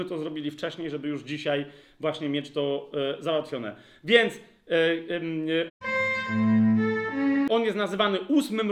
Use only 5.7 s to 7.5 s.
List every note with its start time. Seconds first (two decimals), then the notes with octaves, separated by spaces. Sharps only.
5.83 C5
6.31 A2
6.79 A4
7.11 C#4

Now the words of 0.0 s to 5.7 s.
to zrobili wcześniej, żeby już dzisiaj właśnie mieć to e, załatwione. Więc e,